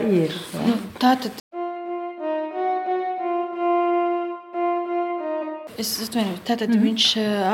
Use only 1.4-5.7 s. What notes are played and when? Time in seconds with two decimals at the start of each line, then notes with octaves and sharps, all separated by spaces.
1.53 F4
1.88 F4
2.21 D#4
2.53 F#4
2.87 F#4
3.20 F4
3.53 F4
4.54 F4
4.87 F4
5.20 D#4